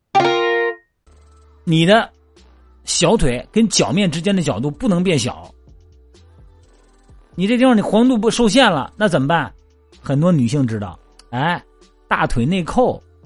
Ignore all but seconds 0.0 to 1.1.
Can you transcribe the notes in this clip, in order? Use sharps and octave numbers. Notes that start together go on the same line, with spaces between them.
F4 G4 A#4